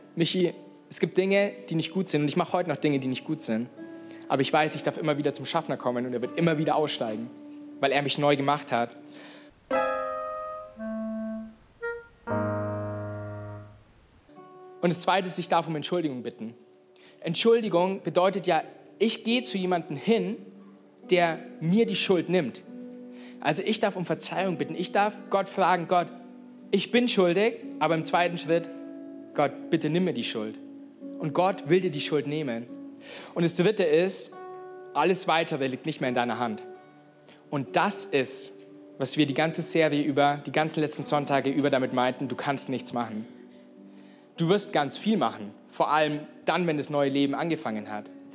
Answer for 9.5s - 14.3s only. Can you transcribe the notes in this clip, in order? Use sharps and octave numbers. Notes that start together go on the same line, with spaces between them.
C4 D#5 E5 G#5
A3
A#4
G#2 A#3